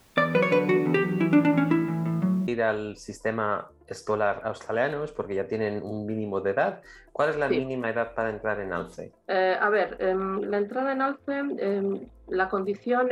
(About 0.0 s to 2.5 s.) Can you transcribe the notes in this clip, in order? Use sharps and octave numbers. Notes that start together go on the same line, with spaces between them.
E2 D5
F#3 B4
C#5
D3 B4
E2 F#4
E2
G4
F#3
E3 E4
D4
A2
D4
E3 C#4
A2 E4
E3
A2
F#3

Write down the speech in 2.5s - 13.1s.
ir al sistema escolar australiano es porque ya tienen un mínimo de edad. ¿Cuál es la mínima edad para entrar en ALCE? Eh, a ver, em, la entrada en ALCE, em, la condición